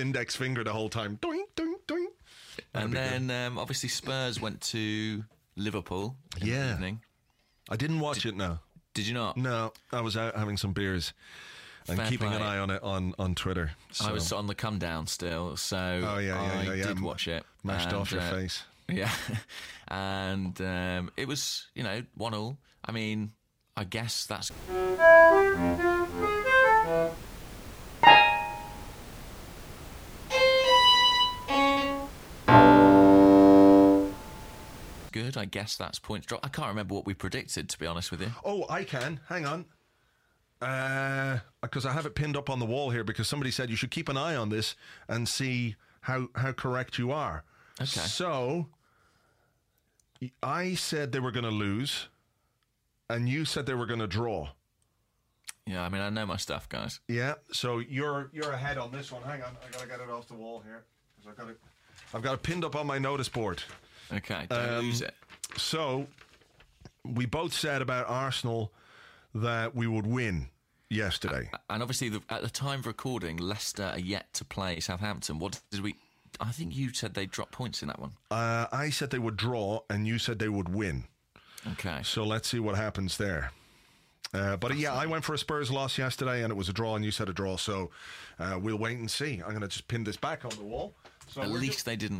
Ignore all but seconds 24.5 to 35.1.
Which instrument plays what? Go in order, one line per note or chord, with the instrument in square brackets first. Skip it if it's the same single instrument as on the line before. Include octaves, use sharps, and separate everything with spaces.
[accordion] F#3
E4
G4
F2
F4
F2
G#4
C5
A4
E3
[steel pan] G#5 A#5
[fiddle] C5
B5
C#4
[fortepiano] B1 [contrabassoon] G2